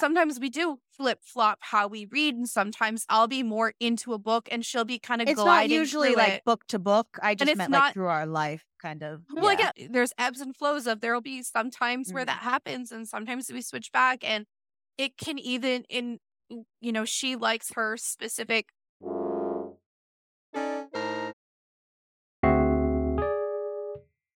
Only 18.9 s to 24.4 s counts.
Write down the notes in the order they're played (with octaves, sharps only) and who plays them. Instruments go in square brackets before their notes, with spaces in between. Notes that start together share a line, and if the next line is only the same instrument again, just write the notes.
[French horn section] F#2 G#3 A3 F4
[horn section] C#4 D#4 A4 D5
A2 D#4 A#4 C5 A#5
[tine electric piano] D2 C4 F#4 G#4 E5 C7
G#4 D5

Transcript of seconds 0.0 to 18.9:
sometimes we do flip flop how we read, and sometimes I'll be more into a book and she'll be kind of It's not usually like it. book to book. I just meant not- like through our life, kind of. Well, yeah. again, there's ebbs and flows of there'll be some times where Mm. that happens, and sometimes we switch back, and it can even in you know she likes her specific